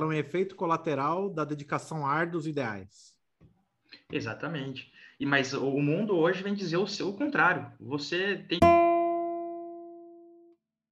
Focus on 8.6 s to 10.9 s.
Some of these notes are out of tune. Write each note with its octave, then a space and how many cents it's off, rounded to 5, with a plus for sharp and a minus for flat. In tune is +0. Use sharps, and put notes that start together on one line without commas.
F4 -40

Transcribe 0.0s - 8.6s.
é um efeito colateral da dedicação árdua dos ideais. Exatamente. E mas o mundo hoje vem dizer o, seu, o contrário. Você tem